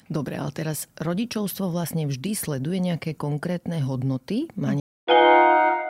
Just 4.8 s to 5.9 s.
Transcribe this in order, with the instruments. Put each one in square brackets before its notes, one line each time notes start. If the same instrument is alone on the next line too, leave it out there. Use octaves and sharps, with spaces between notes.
[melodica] D#4 F5 F#5 [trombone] F4 [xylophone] B4 G#5 G7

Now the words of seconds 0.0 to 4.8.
Dobre, ale teraz rodičovstvo vlastne vždy sleduje nejaké konkrétne hodnoty, má mm-hmm.